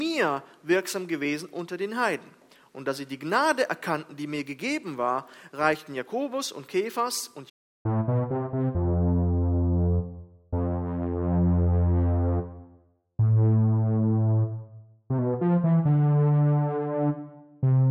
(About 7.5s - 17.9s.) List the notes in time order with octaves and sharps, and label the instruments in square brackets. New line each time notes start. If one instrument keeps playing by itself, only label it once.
[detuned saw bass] A2
B2
C3
C3
F2
F2
A2
C3
B2
F3
E3
D3
C3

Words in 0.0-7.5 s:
mir wirksam gewesen unter den Heiden und dass sie die Gnade erkannten, die mir gegeben war, reichten Jakobus und Kephas und